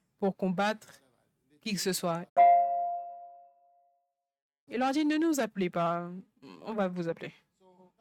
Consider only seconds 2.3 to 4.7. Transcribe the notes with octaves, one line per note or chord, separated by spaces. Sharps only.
C#5 F5 B5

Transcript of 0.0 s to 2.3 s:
pour combattre qui que ce soit?